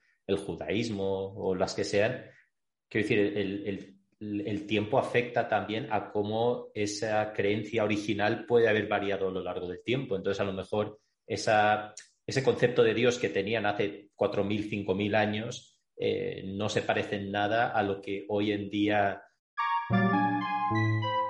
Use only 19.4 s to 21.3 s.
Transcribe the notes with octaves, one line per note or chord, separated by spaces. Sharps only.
A#5 C#6 D6 G#6
A#2 F#3 G3 F5 D6 A6
D4 G#5
G#5 C6
A2 B6
C5 B5